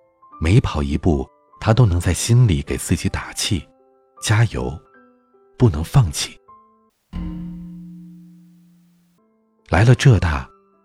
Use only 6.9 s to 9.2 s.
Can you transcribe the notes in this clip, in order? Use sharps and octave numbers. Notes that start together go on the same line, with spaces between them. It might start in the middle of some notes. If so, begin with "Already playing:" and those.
F3 D#4